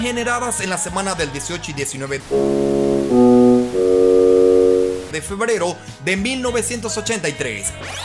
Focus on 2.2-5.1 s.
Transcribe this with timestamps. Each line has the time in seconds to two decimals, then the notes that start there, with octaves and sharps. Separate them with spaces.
2.31 C#2
3.09 B2
3.73 F#2